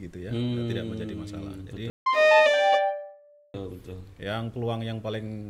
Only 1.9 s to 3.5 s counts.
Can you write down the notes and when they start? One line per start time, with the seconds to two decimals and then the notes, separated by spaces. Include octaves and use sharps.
2.06 C6
2.15 D#5
2.31 A5
2.46 D5
2.53 G5